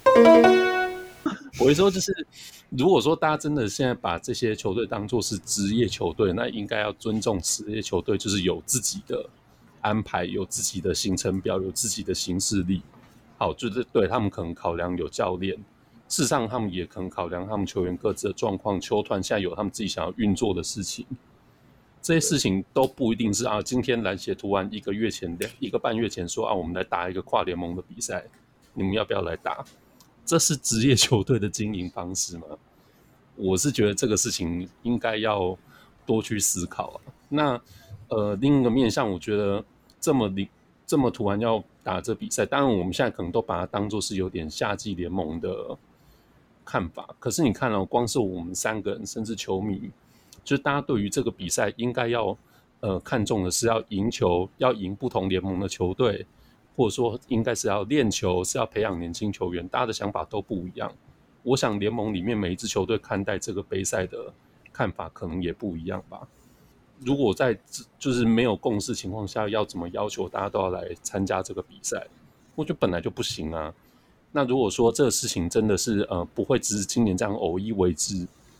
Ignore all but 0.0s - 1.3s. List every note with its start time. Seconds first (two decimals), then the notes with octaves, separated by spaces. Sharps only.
0.06 C5
0.16 A#3
0.25 E4
0.34 A#3
0.44 F#4